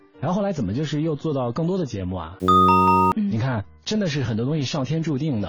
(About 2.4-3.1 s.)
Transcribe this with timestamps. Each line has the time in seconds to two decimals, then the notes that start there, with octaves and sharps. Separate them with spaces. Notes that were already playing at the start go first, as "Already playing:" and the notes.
Already playing: F#2
2.48 D#6
2.68 A#5
2.88 A#5